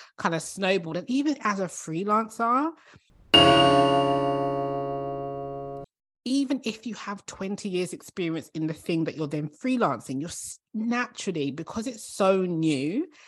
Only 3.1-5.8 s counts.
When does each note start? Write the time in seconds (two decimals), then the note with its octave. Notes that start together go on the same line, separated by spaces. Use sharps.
3.34 C#3 F3 D4 E4 F7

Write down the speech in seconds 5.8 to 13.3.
even if you have 20 years experience in the thing that you're then freelancing, you're naturally, because it's so new,